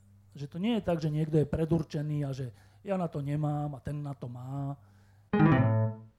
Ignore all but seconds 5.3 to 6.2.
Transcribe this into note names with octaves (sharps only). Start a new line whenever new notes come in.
G#3
D#3
E3
C3
A2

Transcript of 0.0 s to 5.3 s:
že to nie je tak, že niekto je predurčený a že ja na to nemám a ten na to má.